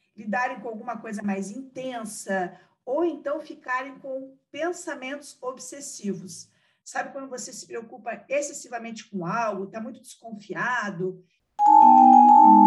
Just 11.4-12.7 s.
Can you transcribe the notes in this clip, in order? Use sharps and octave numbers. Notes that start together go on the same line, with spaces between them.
G#5
D#4 A5
B3 G5
B3 G5
D#4 G#5
D#4 A5
G#3